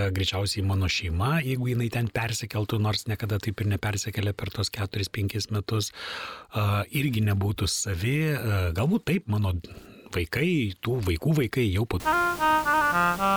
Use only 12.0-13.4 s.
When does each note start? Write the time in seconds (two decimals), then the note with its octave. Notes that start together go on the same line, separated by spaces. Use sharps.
12.06 D#4
12.13 F4
12.40 D#4
12.66 D4
12.74 D#4
12.81 D4
12.93 F3
13.19 G3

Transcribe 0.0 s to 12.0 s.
greičiausiai mano šeima, jeigu jinai ten persikeltų, nors niekada taip ir nepersikėlė per tos 4-5 metus, e, irgi nebūtų savi, e, galbūt taip mano vaikai, tų vaikų vaikai jau po